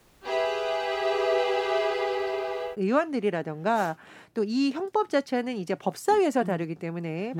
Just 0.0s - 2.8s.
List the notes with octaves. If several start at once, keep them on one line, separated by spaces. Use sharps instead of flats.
G4 G#4 B4 E5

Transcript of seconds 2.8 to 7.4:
의원들이라던가 또 이 형법 자체는 이제 법사위에서 다루기 때문에 네.